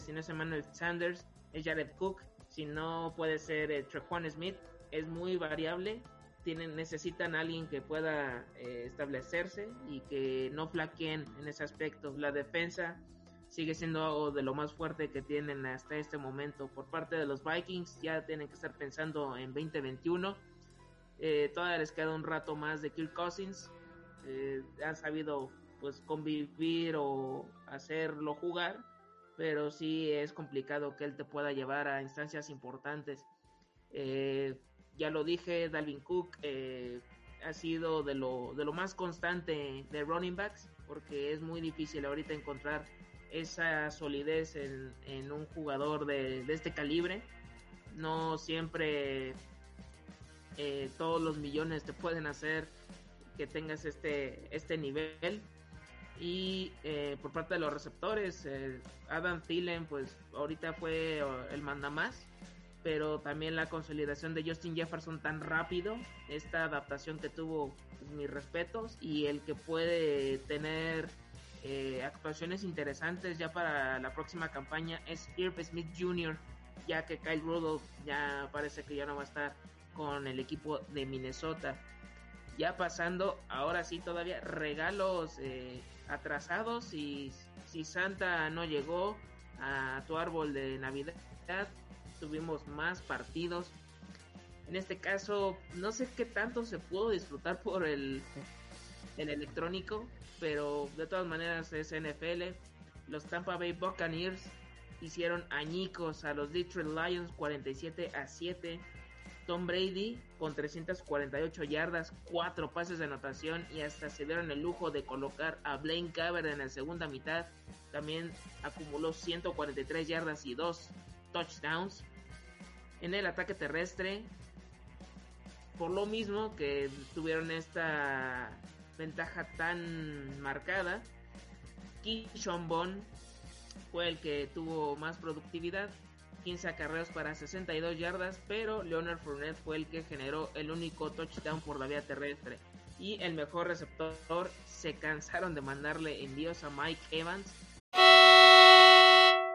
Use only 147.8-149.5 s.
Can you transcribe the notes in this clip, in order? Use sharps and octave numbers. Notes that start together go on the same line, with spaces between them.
F#4 E5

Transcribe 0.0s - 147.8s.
Si no es Emmanuel Sanders es Jared Cook si no puede ser eh, Trequan Smith, es muy variable. Tienen, necesitan alguien que pueda eh, establecerse y que no flaqueen en ese aspecto. La defensa sigue siendo de lo más fuerte que tienen hasta este momento. Por parte de los Vikings ya tienen que estar pensando en 2021. Eh, todavía les queda un rato más de Kirk Cousins. Eh, han sabido pues convivir o hacerlo jugar pero sí es complicado que él te pueda llevar a instancias importantes. Eh, ya lo dije, Dalvin Cook eh, ha sido de lo, de lo más constante de running backs, porque es muy difícil ahorita encontrar esa solidez en, un jugador de, este calibre. No siempre eh, todos los millones te pueden hacer que tengas este, este nivel y eh, por parte de los receptores, eh, Adam Thielen, pues ahorita fue el manda más, pero también la consolidación de Justin Jefferson tan rápido, esta adaptación que tuvo, pues, mis respetos, y el que puede tener eh, actuaciones interesantes ya para la próxima campaña es Irv Smith Jr., ya que Kyle Rudolph ya parece que ya no va a estar con el equipo de Minnesota ya pasando, ahora sí todavía regalos eh, atrasados y si Santa no llegó a tu árbol de Navidad, tuvimos más partidos. En este caso, no sé qué tanto se pudo disfrutar por el, el electrónico, pero de todas maneras es NFL. Los Tampa Bay Buccaneers hicieron añicos a los Detroit Lions 47 a 7 Tom Brady con 348 yardas, 4 pases de anotación y hasta se dieron el lujo de colocar a Blaine Gabbert en la segunda mitad. También acumuló 143 yardas y 2 touchdowns. En el ataque terrestre, por lo mismo que tuvieron esta ventaja tan marcada, Keyshawn Bond fue el que tuvo más productividad 15 acarreos para 62 yardas, pero Leonard Fournette fue el que generó el único touchdown por la vía terrestre. Y el mejor receptor se cansaron de mandarle envíos a Mike Evans.